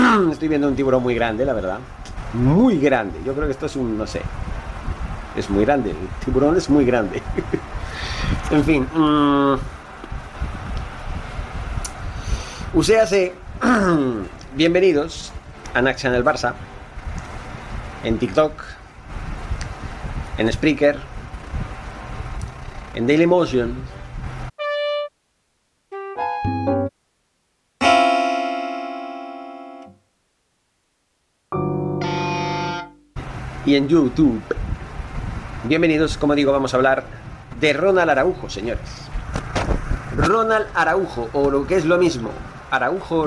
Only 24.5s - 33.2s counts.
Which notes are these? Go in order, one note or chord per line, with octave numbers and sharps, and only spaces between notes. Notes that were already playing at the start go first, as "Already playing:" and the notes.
D5
G4
B4 F5 G#5 A5
E2 G2 C4
B3 C#4 G4
C4 C#4 E4 F4
G1 F#3 D6
F5 A5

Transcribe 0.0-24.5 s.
estoy viendo un tiburón muy grande, la verdad. Muy grande. Yo creo que esto es un, no sé. Es muy grande. El tiburón es muy grande. en fin. Mmm, Uséase. Bienvenidos a Nax en el Barça. En TikTok. En Spreaker. En Dailymotion